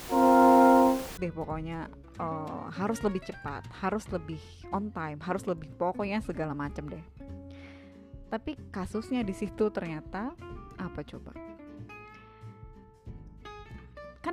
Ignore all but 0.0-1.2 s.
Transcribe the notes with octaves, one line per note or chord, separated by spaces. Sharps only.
C4 F4 A#4